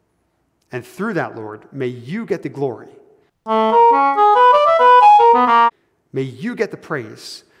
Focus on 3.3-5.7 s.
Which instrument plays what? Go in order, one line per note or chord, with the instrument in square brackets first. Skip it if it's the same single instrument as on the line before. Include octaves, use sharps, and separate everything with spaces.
[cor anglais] A3
A#4
C#4
G#4
B4
D5
E5
B4
G#5
A#4
B3
A#3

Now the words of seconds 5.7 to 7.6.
May you get the praise